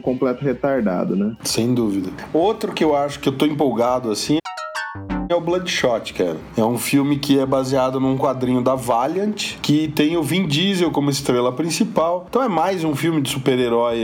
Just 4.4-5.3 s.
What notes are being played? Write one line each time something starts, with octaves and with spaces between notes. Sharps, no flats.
F#5 A#5 E6
D#5 E6 F6
A5 A#5 C#6 F#6 G6 A6
G2
G1 F#3 C4 D4